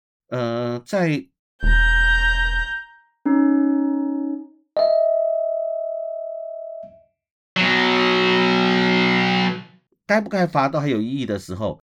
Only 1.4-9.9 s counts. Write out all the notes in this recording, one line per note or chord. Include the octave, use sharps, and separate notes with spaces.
E1 A#5 G6
C#4 D#4
D#5 E5
B2 F#3